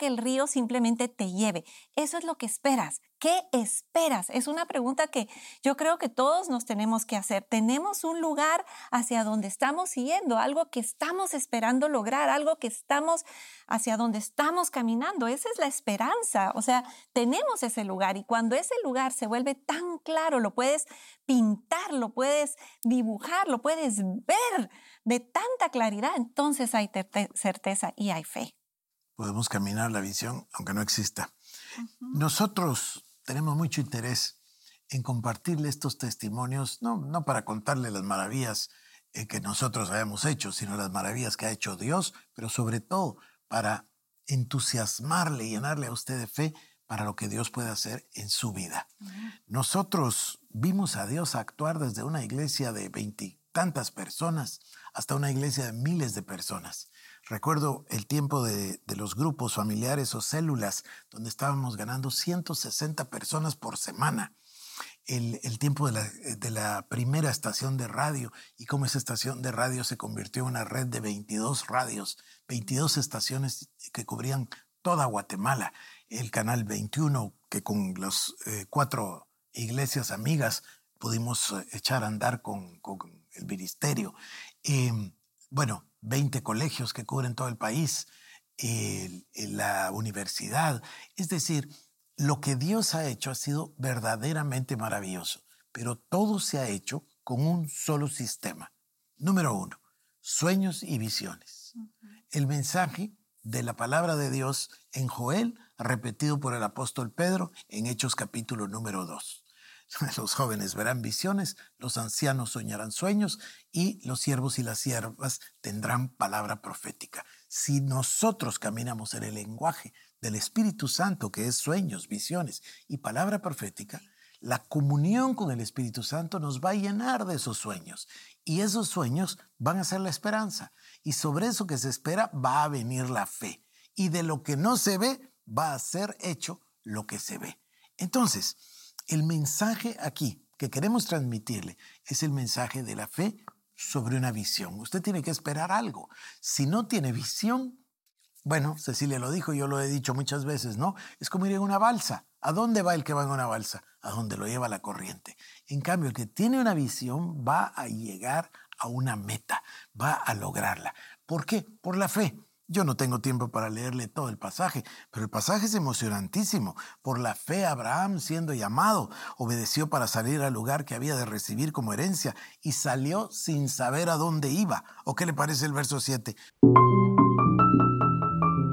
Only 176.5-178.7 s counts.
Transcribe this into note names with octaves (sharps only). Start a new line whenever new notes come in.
B2
C6
G3
B2 C6
D6
B1
E6
B2
E6
E2 E6
E6
E2
D6
C3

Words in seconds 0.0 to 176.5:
que el río simplemente te lleve. Eso es lo que esperas. ¿Qué esperas? Es una pregunta que yo creo que todos nos tenemos que hacer. Tenemos un lugar hacia donde estamos yendo, algo que estamos esperando lograr, algo que estamos hacia donde estamos caminando. Esa es la esperanza. O sea, tenemos ese lugar y cuando ese lugar se vuelve tan claro, lo puedes pintar, lo puedes dibujar, lo puedes ver de tanta claridad, entonces hay certeza y hay fe. Podemos caminar la visión aunque no exista. Nosotros tenemos mucho interés en compartirle estos testimonios, no, no para contarle las maravillas eh, que nosotros hayamos hecho, sino las maravillas que ha hecho Dios, pero sobre todo para entusiasmarle y llenarle a usted de fe para lo que Dios puede hacer en su vida. Nosotros vimos a Dios actuar desde una iglesia de veintitantas personas hasta una iglesia de miles de personas. Recuerdo el tiempo de, los grupos familiares o células donde estábamos ganando 160 personas por semana. El, tiempo de la, de la, primera estación de radio y cómo esa estación de radio se convirtió en una red de 22 radios, 22 estaciones que cubrían toda Guatemala. El canal 21, que con las eh, cuatro iglesias amigas pudimos eh, echar a andar con, el ministerio. Eh, bueno, 20 colegios que cubren todo el país, la universidad. Es decir, lo que Dios ha hecho ha sido verdaderamente maravilloso, pero todo se ha hecho con un solo sistema. Número uno, sueños y visiones. El mensaje de la palabra de Dios en Joel, repetido por el apóstol Pedro en Hechos capítulo número 2. Los jóvenes verán visiones, los ancianos soñarán sueños y los siervos y las siervas tendrán palabra profética. Si nosotros caminamos en el lenguaje del Espíritu Santo, que es sueños, visiones y palabra profética, la comunión con el Espíritu Santo nos va a llenar de esos sueños y esos sueños van a ser la esperanza y sobre eso que se espera va a venir la fe y de lo que no se ve va a ser hecho lo que se ve. Entonces, el mensaje aquí que queremos transmitirle es el mensaje de la fe sobre una visión. Usted tiene que esperar algo. Si no tiene visión, bueno, Cecilia lo dijo, yo lo he dicho muchas veces, ¿no? Es como ir en una balsa. ¿A dónde va el que va en una balsa? A donde lo lleva la corriente. En cambio, el que tiene una visión va a llegar a una meta, va a lograrla. ¿Por qué? Por la fe. Yo no tengo tiempo para leerle todo el pasaje, pero el pasaje es emocionantísimo. Por la fe Abraham, siendo llamado, obedeció para salir al lugar que había de recibir como herencia y salió sin saber a dónde iba. ¿O qué le parece el verso 7?